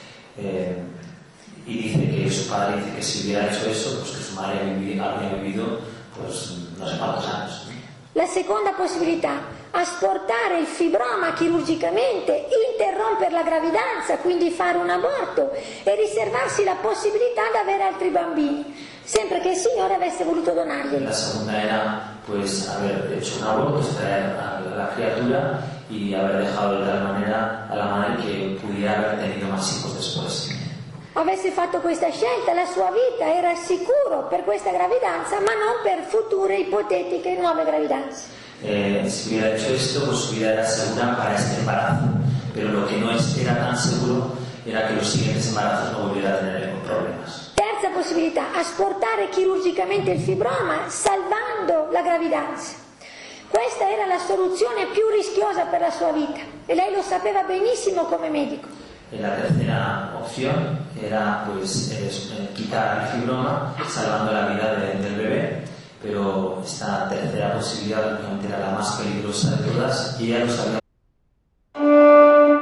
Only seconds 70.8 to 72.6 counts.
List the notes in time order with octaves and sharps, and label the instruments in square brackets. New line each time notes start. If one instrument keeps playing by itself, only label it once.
[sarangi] D4